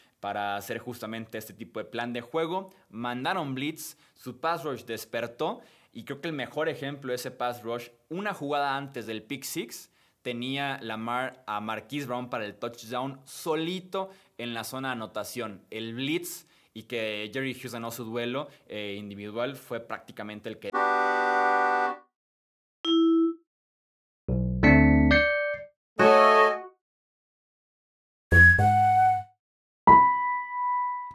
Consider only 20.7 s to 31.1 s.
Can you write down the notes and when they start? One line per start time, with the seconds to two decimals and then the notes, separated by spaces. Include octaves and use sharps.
20.74 B3 D4 F#4 G4
22.85 E4
24.29 B1
24.63 D2 A3 C4 D4 B6 C#7
25.11 D5 G6 C7 C#7
25.99 A3 F#4 A4 C#5 D#5 G#5
28.32 F2 G#6
28.59 G#2 F#5
29.87 B5